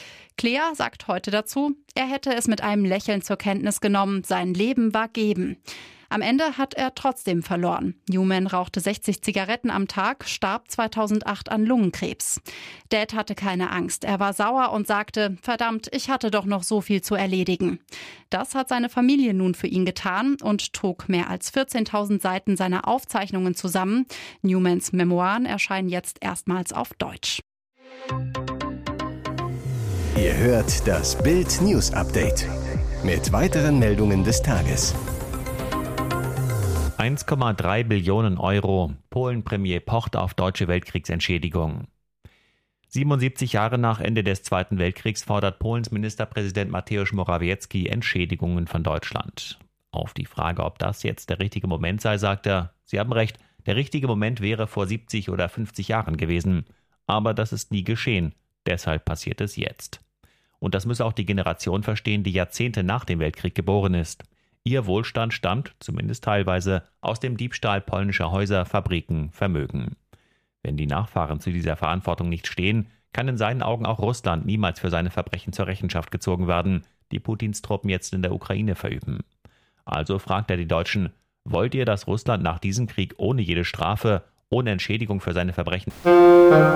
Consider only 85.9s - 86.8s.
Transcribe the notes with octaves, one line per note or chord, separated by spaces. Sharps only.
F3
D#3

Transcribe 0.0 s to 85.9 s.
Claire sagt heute dazu, er hätte es mit einem Lächeln zur Kenntnis genommen, sein Leben war geben. Am Ende hat er trotzdem verloren. Newman rauchte 60 Zigaretten am Tag, starb 2008 an Lungenkrebs. Dad hatte keine Angst. Er war sauer und sagte, verdammt, ich hatte doch noch so viel zu erledigen. Das hat seine Familie nun für ihn getan und trug mehr als 14.000 Seiten seiner Aufzeichnungen zusammen. Newmans Memoiren erscheinen jetzt erstmals auf Deutsch. Ihr hört das Bild News Update mit weiteren Meldungen des Tages. 1,3 Billionen Euro. Polen-Premier pocht auf deutsche Weltkriegsentschädigung. 77 Jahre nach Ende des Zweiten Weltkriegs fordert Polens Ministerpräsident Mateusz Morawiecki Entschädigungen von Deutschland. Auf die Frage, ob das jetzt der richtige Moment sei, sagt er, Sie haben recht, der richtige Moment wäre vor 70 oder 50 Jahren gewesen. Aber das ist nie geschehen. Deshalb passiert es jetzt. Und das müsse auch die Generation verstehen, die Jahrzehnte nach dem Weltkrieg geboren ist. Ihr Wohlstand stammt, zumindest teilweise, aus dem Diebstahl polnischer Häuser, Fabriken, Vermögen. Wenn die Nachfahren zu dieser Verantwortung nicht stehen, kann in seinen Augen auch Russland niemals für seine Verbrechen zur Rechenschaft gezogen werden, die Putins Truppen jetzt in der Ukraine verüben. Also fragt er die Deutschen, wollt ihr, dass Russland nach diesem Krieg ohne jede Strafe, ohne Entschädigung für seine Verbrechen